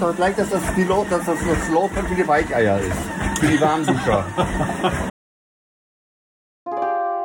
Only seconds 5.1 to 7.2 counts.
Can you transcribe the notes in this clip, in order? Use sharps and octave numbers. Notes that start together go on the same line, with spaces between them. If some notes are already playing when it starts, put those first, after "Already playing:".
F4
G#4
D5
G4